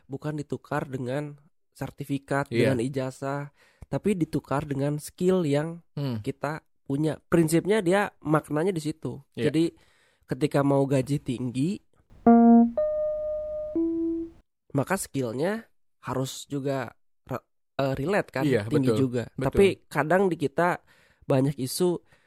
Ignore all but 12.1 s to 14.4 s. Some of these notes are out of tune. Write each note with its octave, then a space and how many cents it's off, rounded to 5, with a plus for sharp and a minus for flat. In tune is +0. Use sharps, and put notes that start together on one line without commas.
A#3 +0
D#5 -35
E4 +5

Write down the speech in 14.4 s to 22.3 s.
maka skillnya harus juga eh, relate kan, Iya, tinggi betul, juga. betul. Tapi kadang di kita banyak isu